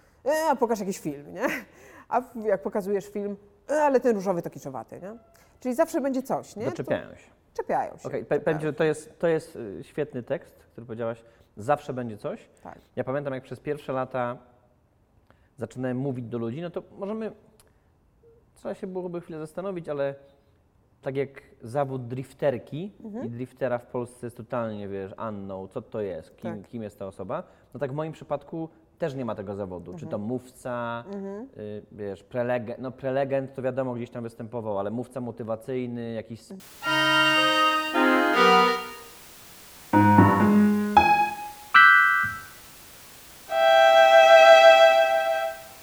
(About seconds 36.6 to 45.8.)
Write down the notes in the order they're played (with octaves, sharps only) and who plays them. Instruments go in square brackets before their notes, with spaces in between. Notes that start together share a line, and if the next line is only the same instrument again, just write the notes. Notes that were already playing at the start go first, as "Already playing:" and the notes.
[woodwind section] C#3 B5 F6 [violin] D#4 A#5
[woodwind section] C5 D#6
[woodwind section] C4 [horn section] D#4 F4 G#4
[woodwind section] F#3 G4 F6 [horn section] B3 [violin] A#4
[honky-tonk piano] G#2
G2
G#3
G#5
[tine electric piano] D6 E6 F#6 G6 B6
[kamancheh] E5 G5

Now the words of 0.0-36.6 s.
E, a pokaż jakiś film, nie? A jak pokazujesz film, e, ale ten różowy to kiczowaty, nie? Czyli zawsze będzie coś, nie? Doczepiają się. To czepiają się. Ci, że to jest, to jest y, świetny tekst, który powiedziałaś. Zawsze będzie coś. Tak. Ja pamiętam, jak przez pierwsze lata zaczynałem mówić do ludzi, no to możemy, trzeba się byłoby chwilę zastanowić, ale tak jak zawód drifterki Mhm. i driftera w Polsce jest totalnie, wiesz, unknown, co to jest, kim, Tak. kim jest ta osoba, no tak w moim przypadku też nie ma tego zawodu. Czy to Mhm. mówca, y, wiesz, prelegent, no prelegent to wiadomo gdzieś tam występował, ale mówca motywacyjny, jakiś Mhm.